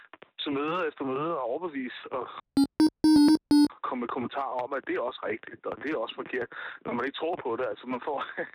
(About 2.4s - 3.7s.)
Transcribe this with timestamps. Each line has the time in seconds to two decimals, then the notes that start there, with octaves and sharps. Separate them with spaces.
2.57 C#4
2.80 D#4
3.04 D#4
3.16 D4
3.28 D#4
3.51 D4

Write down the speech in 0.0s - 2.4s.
til møde efter møde og overbevise og